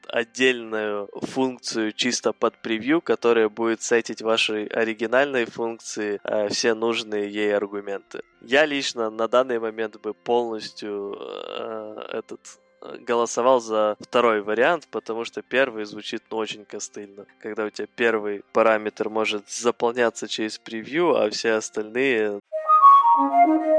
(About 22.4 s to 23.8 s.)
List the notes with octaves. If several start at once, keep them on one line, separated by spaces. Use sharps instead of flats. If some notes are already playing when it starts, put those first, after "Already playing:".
D#5
D#6
C#6
A#5
C#4
F5
D#4
D#5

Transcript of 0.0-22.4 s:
отдельную функцию чисто под превью, которая будет сетить вашей оригинальной функции э, все нужные ей аргументы. Я лично на данный момент бы полностью э, этот голосовал за второй вариант, потому что первый звучит ну, очень костыльно. Когда у тебя первый параметр может заполняться через превью, а все остальные